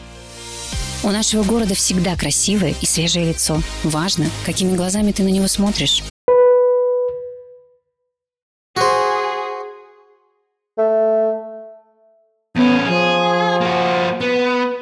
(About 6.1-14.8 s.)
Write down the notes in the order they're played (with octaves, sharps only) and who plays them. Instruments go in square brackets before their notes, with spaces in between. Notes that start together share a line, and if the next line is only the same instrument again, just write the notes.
[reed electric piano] B4
[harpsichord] F#4 C5 [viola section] G#4
[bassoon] A3
[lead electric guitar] E2 C#4 [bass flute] B3
[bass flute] F3 [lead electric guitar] G#4
[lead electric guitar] A#3 F#4
[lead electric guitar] B3 [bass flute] B4